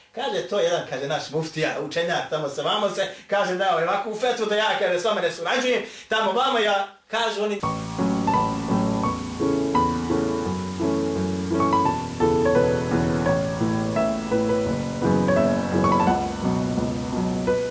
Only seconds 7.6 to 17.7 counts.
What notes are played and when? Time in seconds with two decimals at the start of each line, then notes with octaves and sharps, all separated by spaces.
7.63 A1 C#6
7.98 A2 F#3 C#4
8.27 A5
8.34 A1 B5
8.68 A2 F#3 C#4
9.03 E2 C#6
9.39 C#3 E3 A3 C#4
9.74 E2 B5
10.09 C#3 E3 A3 C#4
10.45 F#2
10.80 E3 A3 C#4
11.16 F#2
11.51 E3 A3 C#4
11.60 C#6
11.73 B5
11.85 E1 A5
12.20 E2 C#3 E3 A4
12.45 C#5
12.55 E1 B4
12.91 E2 C#3 E3
13.26 A1 C#5
13.60 A2 E3
13.96 A1 E5
14.31 A2 E3 B4
14.49 B4
14.66 F#1
15.02 F#2 C#3 E3 B3
15.28 C#5
15.36 F#1 E5
15.72 F#2 C#3 E3 B3
15.84 C#6
15.92 B5
16.00 A5
16.07 C#2 F#5
16.42 B2 F#3
16.77 C#2
17.12 B2 F#3
17.47 B4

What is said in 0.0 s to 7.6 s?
Kaže, to je jedan, kaže, naš muftija, učenjak, tamo se vamo se, kaže, dao je ovako u fetvu da ja, kaže, s vama ne surađujem, tamo vamo ja, kaže oni